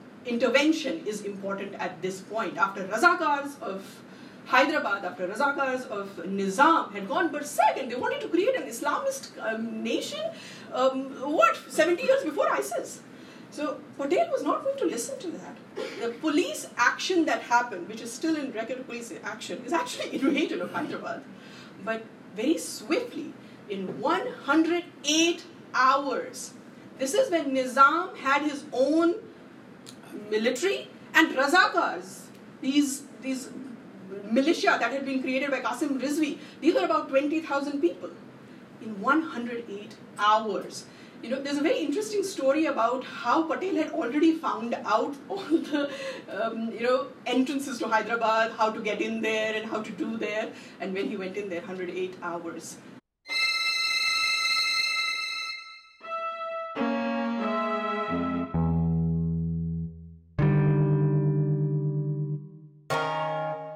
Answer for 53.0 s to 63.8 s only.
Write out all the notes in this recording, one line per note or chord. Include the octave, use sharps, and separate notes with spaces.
E6 C7
E5
A#3 C#4
G#3 E5
F2
E2
D3 D#3 G3
D#3 C#4 D#4 A#4